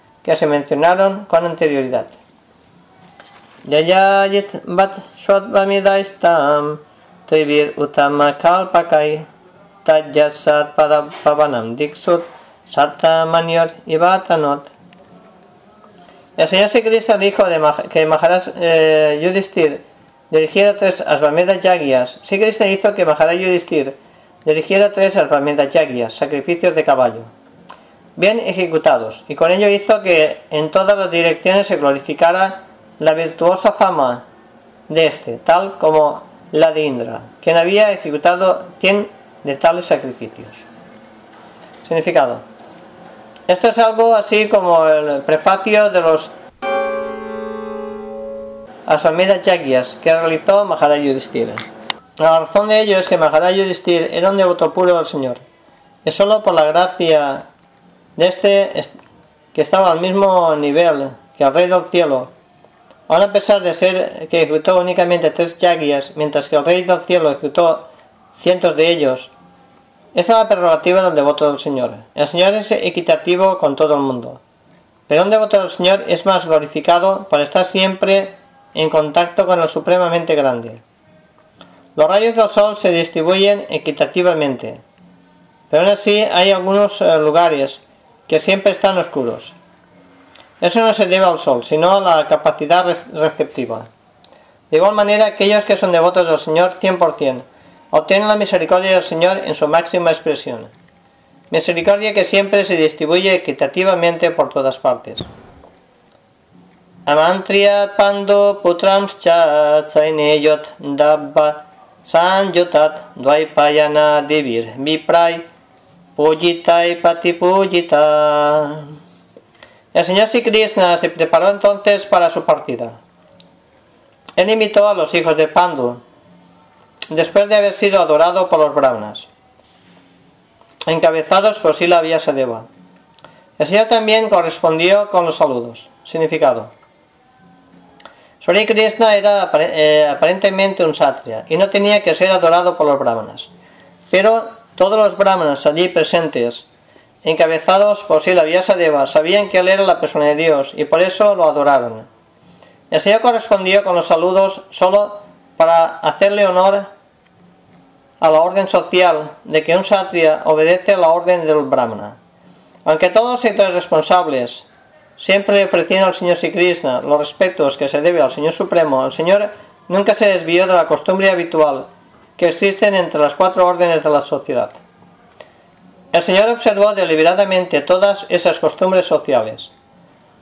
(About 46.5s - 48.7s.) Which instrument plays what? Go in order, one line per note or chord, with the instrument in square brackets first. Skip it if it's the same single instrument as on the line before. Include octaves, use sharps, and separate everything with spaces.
[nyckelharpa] A3 G#4 [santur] C#4 C6 [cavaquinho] G4